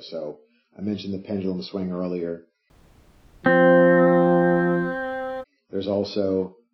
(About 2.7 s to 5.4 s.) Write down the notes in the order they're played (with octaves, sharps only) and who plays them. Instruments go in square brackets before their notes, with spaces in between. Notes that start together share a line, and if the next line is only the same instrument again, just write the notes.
[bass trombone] F3 [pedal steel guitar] C4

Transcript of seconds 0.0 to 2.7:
So I mentioned the Pendulum Swing earlier.